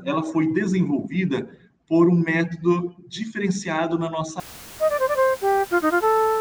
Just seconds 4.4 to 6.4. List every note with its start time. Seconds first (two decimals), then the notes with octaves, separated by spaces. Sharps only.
4.80 D#5
4.90 D5
4.99 C5
5.08 D5
5.16 C5
5.41 G4
5.70 F4
5.82 D#4
5.91 F4
6.01 A4